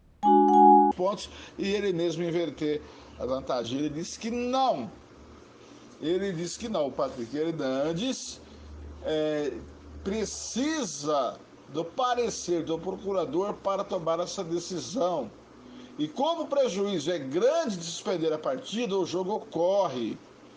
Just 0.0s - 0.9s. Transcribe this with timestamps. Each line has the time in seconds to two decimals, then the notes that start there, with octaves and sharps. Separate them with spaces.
0.23 G#3 D4 F#4 G#5
0.48 F#5
0.53 G#5